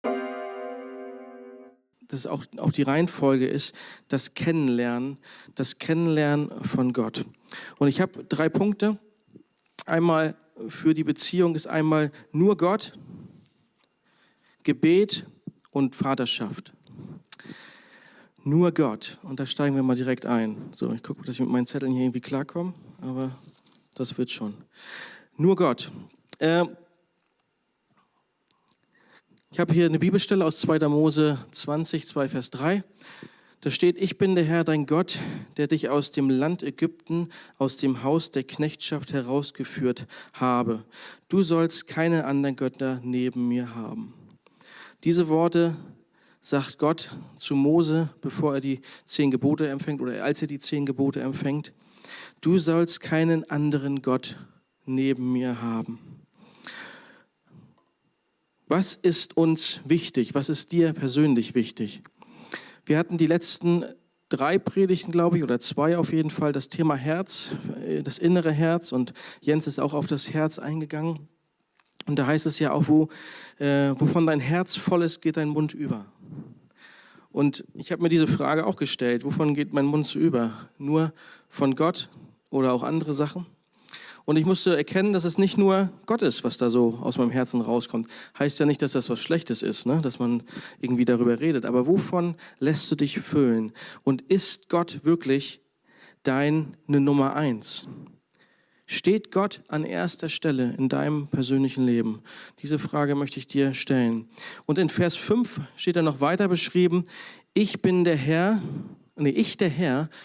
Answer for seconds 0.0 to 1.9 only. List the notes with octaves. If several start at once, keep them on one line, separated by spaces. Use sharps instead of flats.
B3 C4 G4 D#5 F5